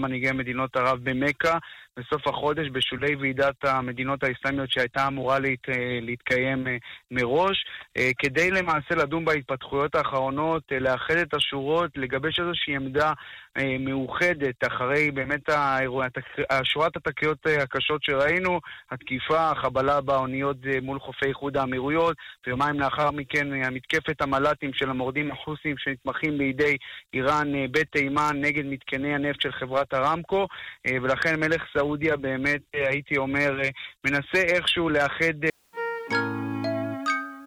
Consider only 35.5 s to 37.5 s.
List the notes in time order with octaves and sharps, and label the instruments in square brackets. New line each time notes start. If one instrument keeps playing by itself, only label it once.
[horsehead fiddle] A#4
[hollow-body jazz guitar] A2 A#4 [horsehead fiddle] C#4 [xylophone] F6 G#6 C#7
[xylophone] E5
D#6 G6 C#7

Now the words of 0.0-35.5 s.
מנהיגי מדינות ערב במכה בסוף החודש בשולי ועידת המדינות האסלאמיות שהייתה אמורה להת, להתקיים אה, מראש, אה, כדי למעשה לדון בהתפתחויות האחרונות, לאחד את השורות, לגבש איזושהי עמדה מאוחדת אחרי באמת שורת התקריות הקשות שראינו, התקיפה, החבלה באוניות מול חופי איחוד האמירויות, ויומיים לאחר מכן המתקפת המל"טים של המורדים החוסים שנתמכים בידי איראן אה, בתימן נגד מתקני הנפט של חברת הרמקו, אה, ולכן מלך סעודיה באמת, אה, הייתי אומר, מנסה איכשהו לאחד